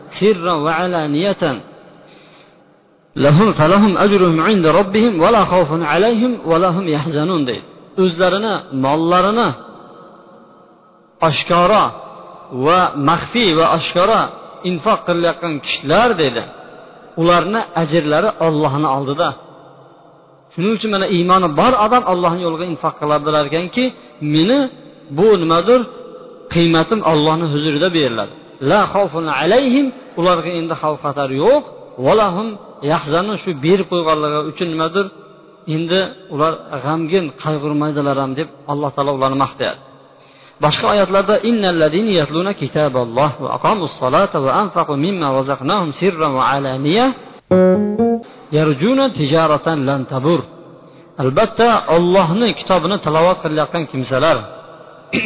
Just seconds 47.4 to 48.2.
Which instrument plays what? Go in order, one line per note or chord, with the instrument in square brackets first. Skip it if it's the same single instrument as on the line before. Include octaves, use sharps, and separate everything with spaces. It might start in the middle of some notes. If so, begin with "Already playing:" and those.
[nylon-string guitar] F#3
G#3
A#3